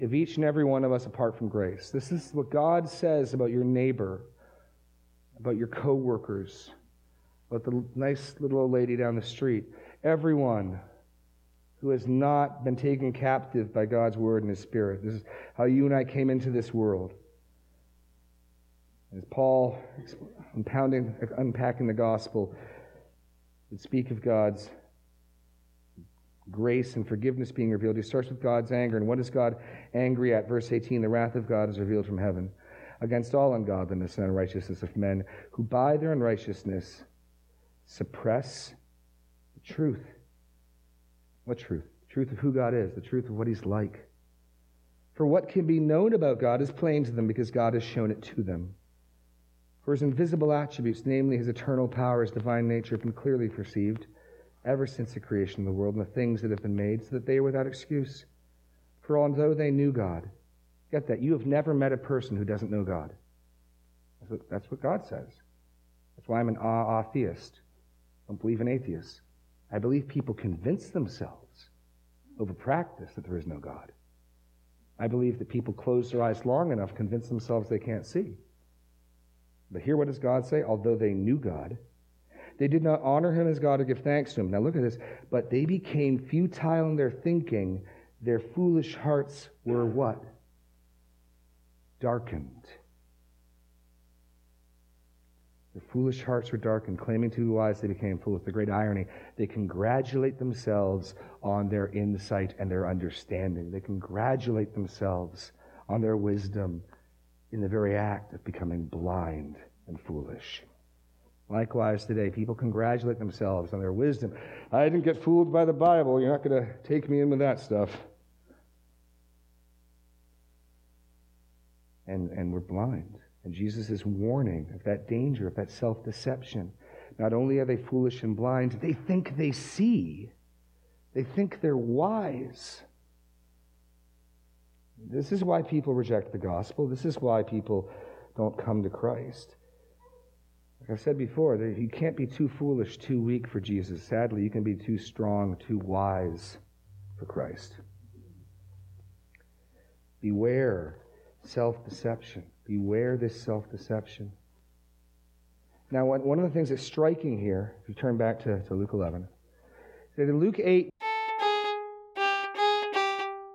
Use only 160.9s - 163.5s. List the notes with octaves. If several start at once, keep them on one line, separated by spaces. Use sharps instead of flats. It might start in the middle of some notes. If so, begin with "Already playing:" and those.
A4
G#4
G4
G#4
G4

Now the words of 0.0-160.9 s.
of each and every one of us apart from grace. This is what God says about your neighbor, about your coworkers, about the nice little old lady down the street. Everyone who has not been taken captive by God's word and his spirit. This is how you and I came into this world. As Paul, unpacking the gospel, would speak of God's grace and forgiveness being revealed, he starts with God's anger. And what is God angry at? Verse 18 The wrath of God is revealed from heaven against all ungodliness and unrighteousness of men who by their unrighteousness suppress the truth. What truth? The Truth of who God is, the truth of what He's like. For what can be known about God is plain to them because God has shown it to them. For His invisible attributes, namely His eternal power, His divine nature, have been clearly perceived ever since the creation of the world and the things that have been made, so that they are without excuse. For although they knew God, get that, you have never met a person who doesn't know God. That's what, that's what God says. That's why I'm an ah, ah theist. I don't believe in atheists. I believe people convince themselves over practice that there is no God. I believe that people close their eyes long enough, convince themselves they can't see. But here, what does God say? Although they knew God, they did not honor him as God or give thanks to him. Now look at this. But they became futile in their thinking. Their foolish hearts were what? Darkened. Their foolish hearts were darkened, claiming to be wise, they became fools. The great irony, they congratulate themselves on their insight and their understanding. They congratulate themselves on their wisdom in the very act of becoming blind and foolish. Likewise, today, people congratulate themselves on their wisdom. I didn't get fooled by the Bible. You're not going to take me in with that stuff. And, and we're blind And Jesus is warning of that danger, of that self deception. Not only are they foolish and blind, they think they see. They think they're wise. This is why people reject the gospel. This is why people don't come to Christ. Like I've said before, you can't be too foolish, too weak for Jesus. Sadly, you can be too strong, too wise for Christ. Beware self deception. Beware this self deception. Now, one of the things that's striking here, if you turn back to, to Luke 11, that in Luke 8,